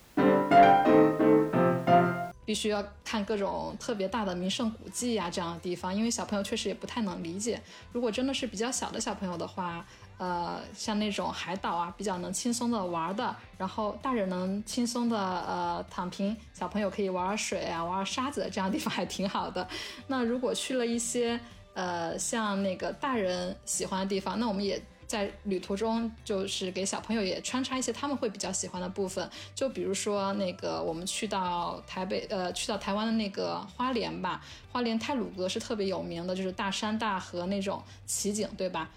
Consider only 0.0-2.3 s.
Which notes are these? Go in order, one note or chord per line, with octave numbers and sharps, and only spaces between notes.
D3 G3 C4
D3 G3 C4 F5
G5
D#3 A3 C4 D#5
D#3 A3 C4
C3 F3 C4
C3 F3 C4 F5